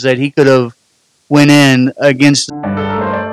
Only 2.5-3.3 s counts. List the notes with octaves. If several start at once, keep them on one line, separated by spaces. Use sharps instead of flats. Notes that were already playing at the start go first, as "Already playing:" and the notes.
Already playing: D3
G2 D5
A4
A#4
A3
C5
D5